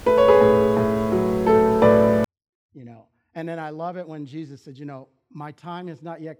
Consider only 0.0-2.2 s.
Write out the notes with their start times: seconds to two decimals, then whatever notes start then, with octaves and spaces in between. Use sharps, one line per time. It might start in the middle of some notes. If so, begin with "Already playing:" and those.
0.06 A3 B4
0.18 C#5
0.28 G#4 B4
0.41 A2
0.77 A2
1.12 F#3
1.46 A3 A4
1.82 A2 B4 D5